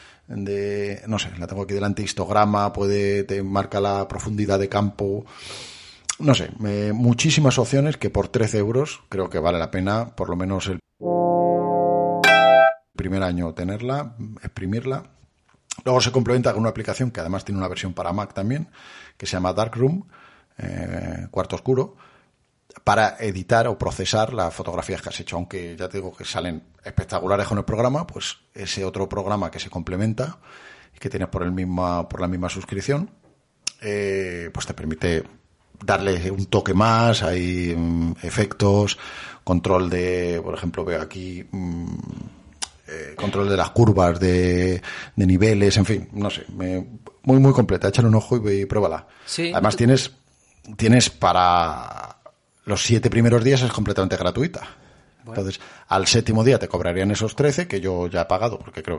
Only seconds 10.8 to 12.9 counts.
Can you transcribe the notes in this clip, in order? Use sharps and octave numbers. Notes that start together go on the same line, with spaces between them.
G#2 C#3 F3
E5 G5